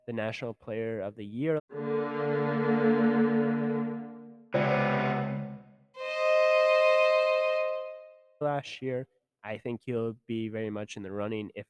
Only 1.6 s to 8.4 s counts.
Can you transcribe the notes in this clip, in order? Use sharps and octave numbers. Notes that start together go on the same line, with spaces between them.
D3 A#3
C#2 C3 B3 F4 C5 D5
C5 D#5